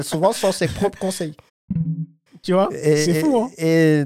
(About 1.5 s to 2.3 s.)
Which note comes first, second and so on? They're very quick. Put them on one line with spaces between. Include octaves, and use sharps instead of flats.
G3 E3 D#3 C#4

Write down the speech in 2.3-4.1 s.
Tu vois C'est fou. Hein et